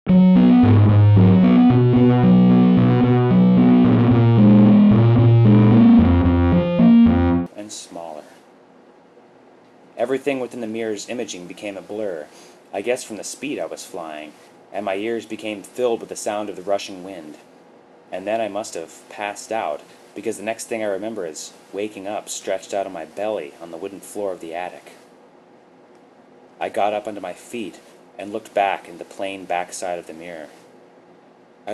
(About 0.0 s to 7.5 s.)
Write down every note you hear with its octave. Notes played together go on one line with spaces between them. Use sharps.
F#3
B3
G#2
G#2
F#3
B3
B2
B2
F#3
B3
B2
B2
F#3
B3
A#2
A#2
G#3
B3
A#2
A#2
G#3
A#3
F2
F2
F3
A#3
F2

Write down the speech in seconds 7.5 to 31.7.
and smaller. Everything within the mirror's imaging became a blur, I guess from the speed I was flying, and my ears became filled with the sound of the rushing wind. And then I must have passed out, because the next thing I remember is waking up stretched out on my belly on the wooden floor of the attic. I got up onto my feet and looked back in the plain backside of the mirror. I